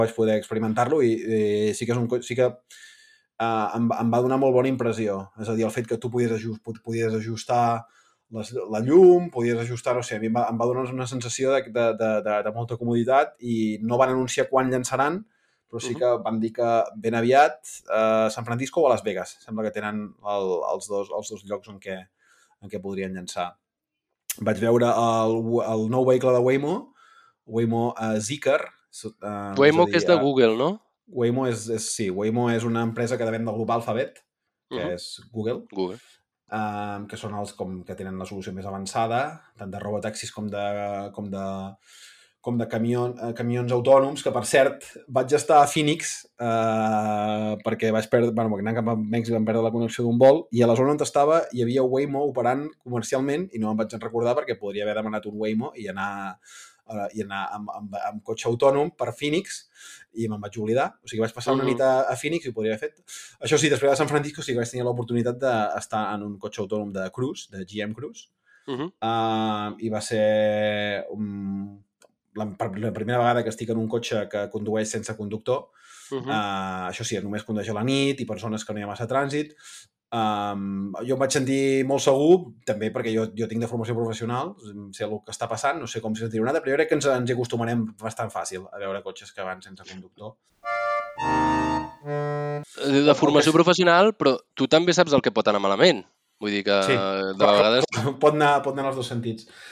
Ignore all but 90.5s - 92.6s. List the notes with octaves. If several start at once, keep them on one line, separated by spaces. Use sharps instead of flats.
D5 F5
D#2 C3 D#3 A5 A#5
D3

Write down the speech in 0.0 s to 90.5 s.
vaig poder experimentar-lo i, i sí que és un cotxe, sí que uh, em, em va donar molt bona impressió. És a dir, el fet que tu podies, ajust, podies ajustar les, la llum, podies ajustar, no sé, a mi em va, em va donar una sensació de, de, de, de, de molta comoditat i no van anunciar quan llançaran, però sí que van dir que ben aviat a San Francisco o a Las Vegas. Sembla que tenen el, els, dos, els dos llocs en què, en què podrien llançar. Vaig veure el, el nou vehicle de Waymo, Waymo uh, Zeekr. Uh, Waymo, que és de Google, no? Waymo és, és, sí, Waymo és una empresa que depèn del grup Alphabet, que Uh -huh. és Google, Google. Um, que són els com, que tenen la solució més avançada, tant de robotaxis com de, com de, com de camion, eh, camions autònoms, que per cert vaig estar a Phoenix eh, perquè vaig perdre, bueno, anant cap a Mèxic vam perdre la connexió d'un vol i a la zona on estava hi havia Waymo operant comercialment i no em vaig recordar perquè podria haver demanat un Waymo i anar, i anar amb, amb, amb cotxe autònom per Phoenix i me'n vaig oblidar. O sigui, vaig passar una nit a, a Phoenix i ho podria haver fet. Això sí, després de San Francisco sí que vaig tenir l'oportunitat d'estar en un cotxe autònom de Cruise, de GM Cruise, Uh -huh. uh, i va ser um, la, la primera vegada que estic en un cotxe que condueix sense conductor. Uh Uh, -huh. això sí, només condueix a la nit i per zones que no hi ha massa trànsit. Um, jo em vaig sentir molt segur, també perquè jo, jo tinc de formació professional, sé el que està passant, no sé com s'hi sentirà una altra, però jo crec que ens, ens hi acostumarem bastant fàcil a veure cotxes que van sense conductor.